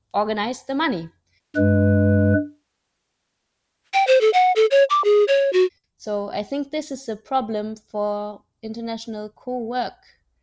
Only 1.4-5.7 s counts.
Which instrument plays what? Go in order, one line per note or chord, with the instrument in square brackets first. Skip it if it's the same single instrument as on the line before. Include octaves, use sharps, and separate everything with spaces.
[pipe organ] G2 G#3 B4
[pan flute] G5
C5
A4
F#5
A4
C#5
D6
G#4
C#5
F#4